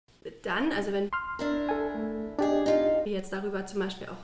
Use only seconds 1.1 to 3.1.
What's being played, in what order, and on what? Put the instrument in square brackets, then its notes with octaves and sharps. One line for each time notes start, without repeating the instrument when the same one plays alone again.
[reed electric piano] C6 F6
[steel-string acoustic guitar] D4 E4 A#4
[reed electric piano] A4 G#5
A3
[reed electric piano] D4 G4 D#5 [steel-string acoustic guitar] G#4 D5
[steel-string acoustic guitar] D#4 F4 F5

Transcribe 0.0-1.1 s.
dann, also wenn